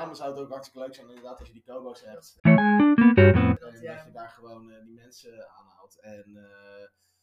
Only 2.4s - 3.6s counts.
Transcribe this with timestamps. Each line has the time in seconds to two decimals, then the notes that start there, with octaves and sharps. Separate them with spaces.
2.45 E3 A3 C#5
2.58 G#3 G#5
2.80 D4
2.98 A#3 B3
3.17 G2 F#4 G4 C#5
3.34 F2 A2 B3 C4